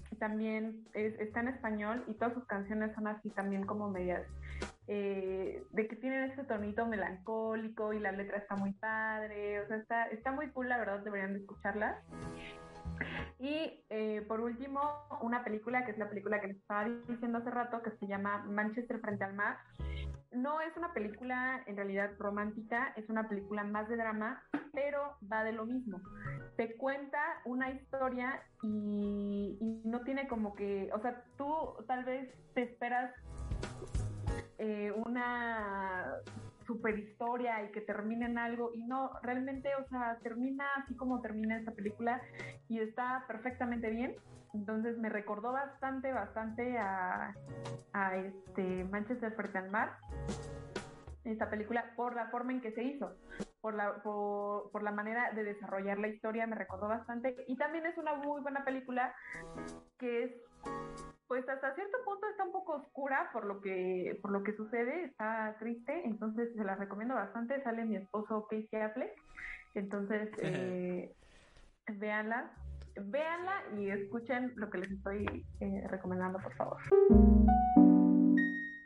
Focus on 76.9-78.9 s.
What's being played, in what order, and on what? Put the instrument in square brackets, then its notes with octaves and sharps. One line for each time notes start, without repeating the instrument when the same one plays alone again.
[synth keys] G4 G#4
B1 G#3 A#3
F#5
F#3 B3 D4
A#6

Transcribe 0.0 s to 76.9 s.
también es- está en español y todas sus canciones son así también como medias eh, de que tienen ese tonito melancólico y la letra está muy padre, o sea, está, está muy cool, la verdad, deberían de escucharla. Y eh, por último, una película que es la película que les estaba diciendo hace rato, que se llama Manchester frente al mar. No es una película en realidad romántica, es una película más de drama, pero va de lo mismo. Te cuenta una historia y, no tiene como que, o sea, tú tal vez te esperas eh, una super historia y que termine en algo y no, realmente, o sea, termina así como termina esta película y está perfectamente bien. Entonces me recordó bastante, bastante a, a este Manchester frente al mar, esta película, por la forma en que se hizo, por la, por, por la manera de desarrollar la historia, me recordó bastante. Y también es una muy buena película que es pues hasta cierto punto está un poco oscura por lo que por lo que sucede, está triste, entonces se la recomiendo bastante. Sale mi esposo Casey Affleck, entonces eh, véanla, véanla y escuchen lo que les estoy eh, recomendando, por favor.